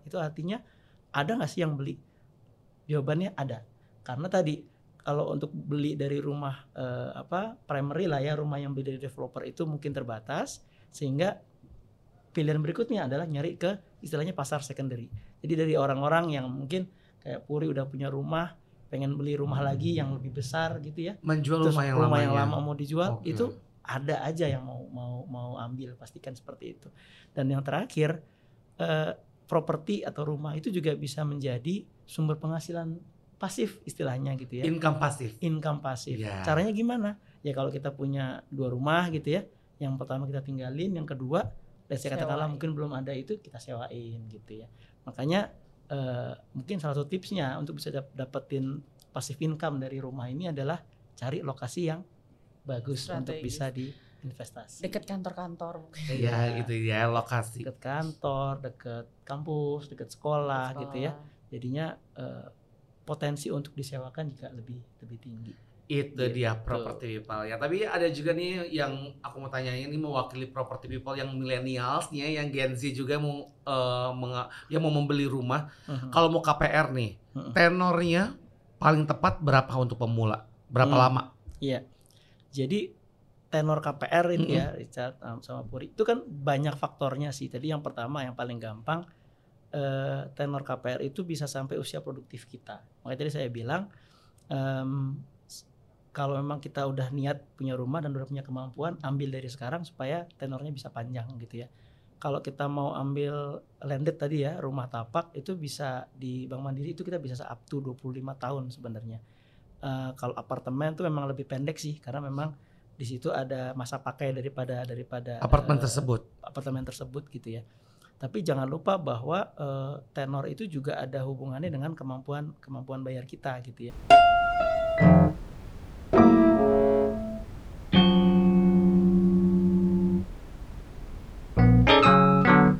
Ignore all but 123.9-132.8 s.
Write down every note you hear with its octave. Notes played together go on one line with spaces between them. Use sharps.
F5
E5
F1 D#3 B6
F#3 A3 A#3 E4 E5 D6
C#3
F#2 F3 F#4
A#1 B3
C#4 D#4 G#4 A4 D5
C#3 F#3 C#4 D#6 E6
D3 F#3 B3